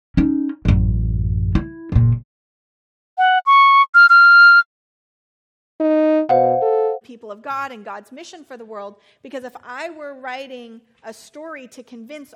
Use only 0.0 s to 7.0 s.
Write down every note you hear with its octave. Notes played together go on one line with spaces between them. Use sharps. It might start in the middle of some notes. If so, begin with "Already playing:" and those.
C#4 D#4
A1 F#2
E4
F#1 A#2
F#5
C#6
F6
F6
D#4
B2 C5 F5 F#5
A4